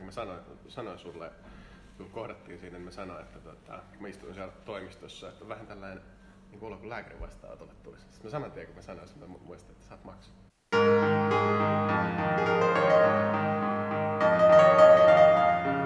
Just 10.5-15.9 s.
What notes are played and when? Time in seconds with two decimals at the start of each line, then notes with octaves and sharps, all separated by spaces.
10.72 G#2 A#4
11.02 D#3
11.31 G#2 G#4
11.60 D#3
11.89 F2
12.18 D#3
12.38 G#4
12.46 F2 A#4
12.61 C5
12.75 D#3 C#5
12.90 D#5
13.04 G#2
13.34 D#3
13.62 G#2
13.91 D#3
14.20 F2 D#5
14.39 D#5
14.49 D#3 D#5
14.59 C#5
14.78 F2 D#5
14.97 D#5
15.07 D#3 F5
15.17 D#5
15.36 F2 F5
15.65 C#3